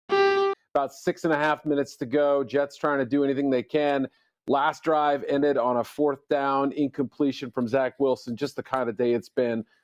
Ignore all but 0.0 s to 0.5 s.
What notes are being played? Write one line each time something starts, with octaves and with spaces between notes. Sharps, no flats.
G4